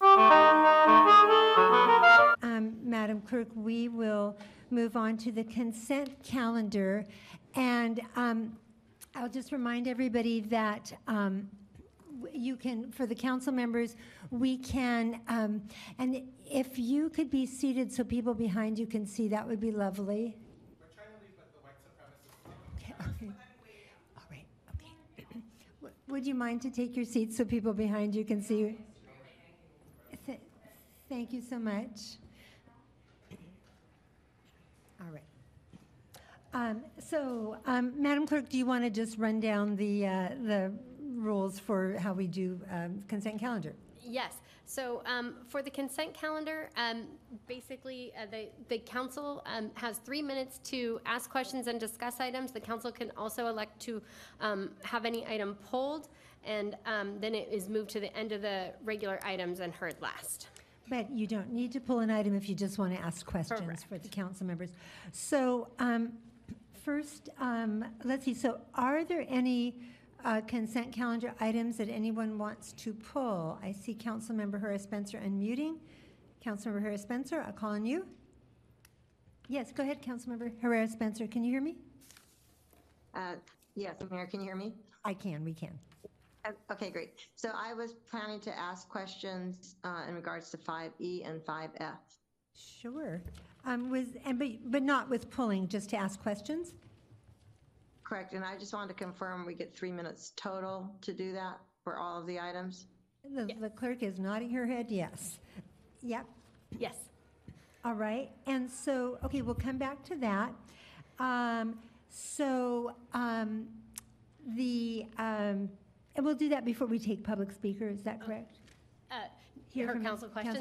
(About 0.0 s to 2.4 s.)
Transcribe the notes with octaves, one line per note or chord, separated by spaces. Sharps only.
G4
A3
D#4
D#4
A3
G#4
A4
F#3
B3
A#4
F5
D5